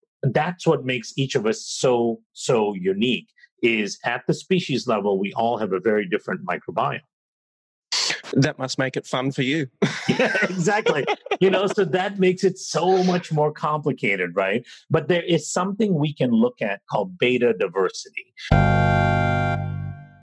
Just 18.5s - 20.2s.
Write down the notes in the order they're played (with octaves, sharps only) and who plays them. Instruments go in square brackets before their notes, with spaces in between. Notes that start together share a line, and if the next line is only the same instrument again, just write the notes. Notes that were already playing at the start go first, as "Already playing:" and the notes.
[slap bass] G1 [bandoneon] B2 F5 G5